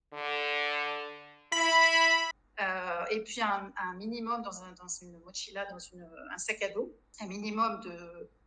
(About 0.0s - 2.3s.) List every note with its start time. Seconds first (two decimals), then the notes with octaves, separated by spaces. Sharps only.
0.14 D3
1.52 E4 B5